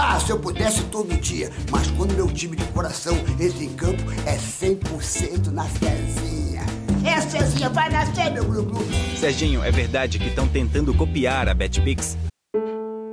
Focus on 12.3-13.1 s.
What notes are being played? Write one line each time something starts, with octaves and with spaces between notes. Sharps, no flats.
A3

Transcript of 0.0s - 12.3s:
Ah, se eu pudesse todo dia, mas quando meu time de coração entra em campo, é 100% na fezinha. É fezinha, vai na fé, meu glu-glu. Serginho, é verdade que estão tentando copiar a Betpix?